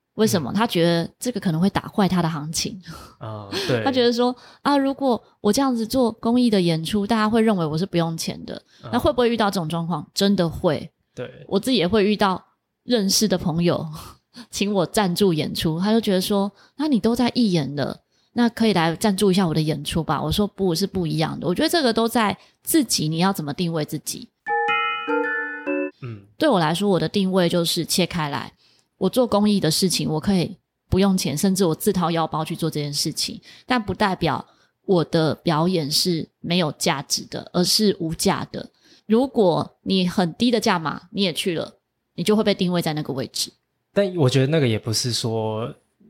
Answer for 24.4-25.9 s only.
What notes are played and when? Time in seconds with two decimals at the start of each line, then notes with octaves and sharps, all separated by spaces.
24.46 A#4 G#5 A6
24.68 E6 F6 A#6 C7 D#7 F#7
25.07 D4 A#4 B4 A5 F6
25.24 F#6 A6
25.66 D4 F#4 C#5 E7